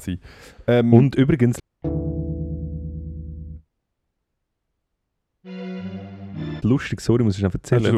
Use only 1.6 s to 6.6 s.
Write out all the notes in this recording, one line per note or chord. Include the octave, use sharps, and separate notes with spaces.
A1 D#2 D3 E3
F#3 B4 F5
G2
D#2 D#3 D4 E4 F4 A6